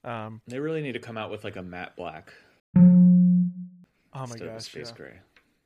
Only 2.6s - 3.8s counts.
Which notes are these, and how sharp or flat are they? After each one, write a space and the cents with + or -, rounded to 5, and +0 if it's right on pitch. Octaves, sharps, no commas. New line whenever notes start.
F3 +45